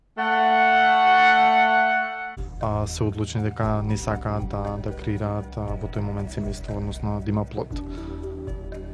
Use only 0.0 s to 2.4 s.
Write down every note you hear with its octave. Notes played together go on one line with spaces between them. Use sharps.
A3 F#5